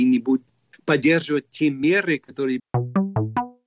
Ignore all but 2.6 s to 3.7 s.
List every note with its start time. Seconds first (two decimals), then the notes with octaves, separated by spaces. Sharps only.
2.74 B2
2.96 G3
3.16 A2
3.37 B3